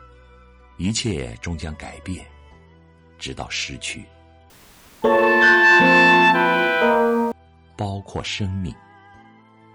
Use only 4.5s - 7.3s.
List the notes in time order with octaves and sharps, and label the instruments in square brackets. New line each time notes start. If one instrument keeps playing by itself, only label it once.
[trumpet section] A3 A5 [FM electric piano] A#3 A4 C#5 [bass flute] F4
[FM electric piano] F#6 G6 A6
F3 A#3 C4
[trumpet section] E4 B4 G5
[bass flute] A#3 [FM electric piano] A#4 D#5